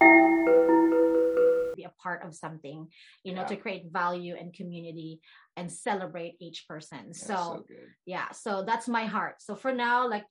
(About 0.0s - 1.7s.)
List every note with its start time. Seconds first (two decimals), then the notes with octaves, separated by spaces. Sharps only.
0.01 E4 E5 G5
0.25 E4
0.47 B4
0.69 E4
0.92 B4
1.15 B4
1.37 B4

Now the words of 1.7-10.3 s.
be a part of something you know Yeah. to create value and community and celebrate each person. That's so, so yeah so that's my heart. So for now like